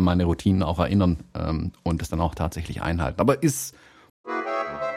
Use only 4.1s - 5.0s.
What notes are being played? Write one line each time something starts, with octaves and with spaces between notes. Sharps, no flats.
A#3 E4 F#4 G#4 B4
G#4 C#5 E5 G5
D2
C5 E5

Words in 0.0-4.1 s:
meine Routinen auch erinnern ähm, und das dann auch tatsächlich einhalten. Aber ist